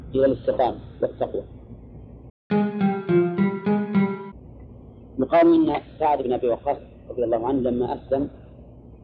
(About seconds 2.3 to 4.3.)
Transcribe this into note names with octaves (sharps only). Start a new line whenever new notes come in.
G#3
G3
F3
G3
G#3
G3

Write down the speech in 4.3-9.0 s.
يقال إن سعد بن أبي وقاص رضي الله عنه لما أسلم